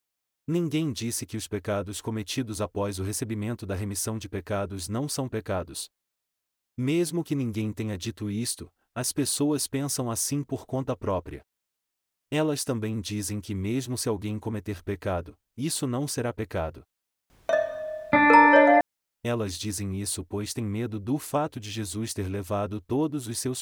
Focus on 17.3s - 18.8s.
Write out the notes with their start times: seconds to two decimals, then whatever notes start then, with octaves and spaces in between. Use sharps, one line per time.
17.49 D#5 E5
18.13 D4
18.30 A#4 A#5
18.53 C#5 D#5
18.67 F5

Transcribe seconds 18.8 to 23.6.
Elas dizem isso pois têm medo do fato de Jesus ter levado todos os seus